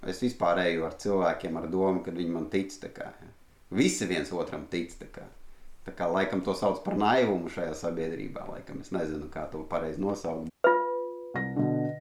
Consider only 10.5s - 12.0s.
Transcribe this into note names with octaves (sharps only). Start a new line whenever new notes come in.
F4 B4
C2 A#6
B2 D3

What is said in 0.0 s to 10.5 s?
Es vispār eju ar cilvēkiem ar domu, ka viņi man tic. Kā, ja. Visi viens otram tic. Tā kā, tā kā laikam to sauc par naivumu šajā sabiedrībā. Laikam, es nezinu, kā to pareizi nosaukt.